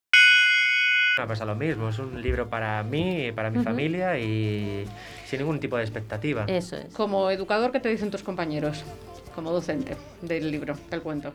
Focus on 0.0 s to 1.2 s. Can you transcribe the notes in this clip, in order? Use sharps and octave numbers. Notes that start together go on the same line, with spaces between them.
F#6 C7 C#7 D#7 F#7